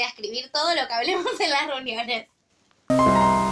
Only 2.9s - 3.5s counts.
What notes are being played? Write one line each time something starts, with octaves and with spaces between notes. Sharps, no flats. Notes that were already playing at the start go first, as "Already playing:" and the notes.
Already playing: C3 D#5
C6
C2
A#5
C6